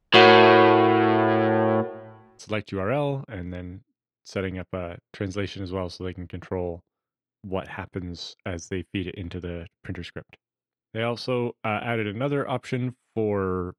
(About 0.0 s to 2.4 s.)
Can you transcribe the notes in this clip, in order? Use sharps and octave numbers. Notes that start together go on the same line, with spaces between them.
A2 F#4 A#4 F#5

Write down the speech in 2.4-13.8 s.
select URL, and then setting up a translation as well, so they can control what happens as they feed it into the printer script. They also uh, added another option for